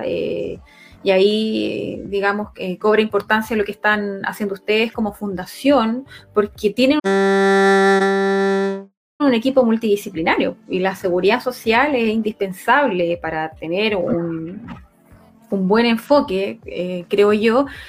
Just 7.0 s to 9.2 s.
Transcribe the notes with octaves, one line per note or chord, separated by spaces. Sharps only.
G3
G3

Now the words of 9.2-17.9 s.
un equipo multidisciplinario y la seguridad social es indispensable para tener un, un buen enfoque, eh, creo yo,